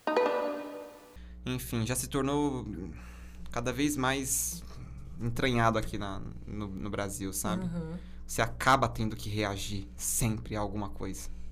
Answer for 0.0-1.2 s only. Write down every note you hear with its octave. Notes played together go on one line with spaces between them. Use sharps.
D#4
B4
D4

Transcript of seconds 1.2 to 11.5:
enfim, já se tornou cada vez mais entranhado aqui na, no, no Brasil, sabe? Uhum. Você acaba tendo que reagir sempre a alguma coisa.